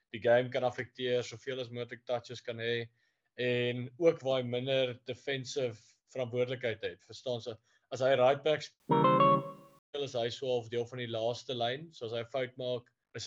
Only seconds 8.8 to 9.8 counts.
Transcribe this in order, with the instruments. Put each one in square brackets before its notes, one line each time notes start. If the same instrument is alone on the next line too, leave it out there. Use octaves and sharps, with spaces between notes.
[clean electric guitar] D#2 C#3 E3 G3 A#4
C5
C#5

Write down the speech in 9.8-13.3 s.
is hy so half deel van die laaste lyn, so as hy fout maak, is